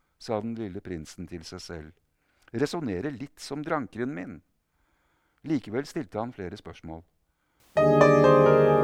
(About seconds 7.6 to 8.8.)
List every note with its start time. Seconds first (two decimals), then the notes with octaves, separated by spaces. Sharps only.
7.77 D#2 D3 G3 D4 G#4 D#5
8.01 D5
8.24 C5
8.46 A#4